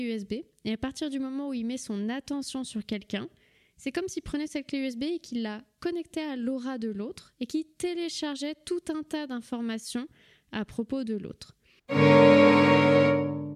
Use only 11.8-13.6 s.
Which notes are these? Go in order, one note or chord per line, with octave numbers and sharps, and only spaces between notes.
G#2 D3 B3 A#4 C#5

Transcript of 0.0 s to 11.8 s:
USB, et à partir du moment où il met son attention sur quelqu'un, c'est comme s'il prenait cette clé USB et qu'il la connectait à l'aura de l'autre et qu'il téléchargeait tout un tas d'informations à propos de l'autre.